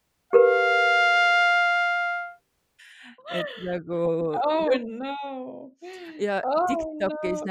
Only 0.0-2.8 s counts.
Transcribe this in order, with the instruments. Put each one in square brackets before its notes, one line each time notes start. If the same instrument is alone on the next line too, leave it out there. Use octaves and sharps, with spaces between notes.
[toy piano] G4 A#4 B4 [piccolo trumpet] F5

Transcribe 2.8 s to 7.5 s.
et nagu. oh no. ja oh, Tiktokis no.